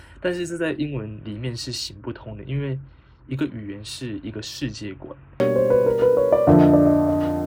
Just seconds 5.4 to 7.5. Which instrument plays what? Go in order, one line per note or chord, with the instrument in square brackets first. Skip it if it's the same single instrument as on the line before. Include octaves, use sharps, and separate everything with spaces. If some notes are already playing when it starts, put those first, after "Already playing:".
Already playing: [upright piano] B2 G3 A#3 D4 [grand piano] C#5
[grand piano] C5
B4
A#4
B4
C#5
D5
[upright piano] F2 D3 F3 A#3 [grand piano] E5
[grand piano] D#5
D5
D#5
D#5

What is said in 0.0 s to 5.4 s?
但是这在英文里面是行不通的，因为一个语言是一个世界观，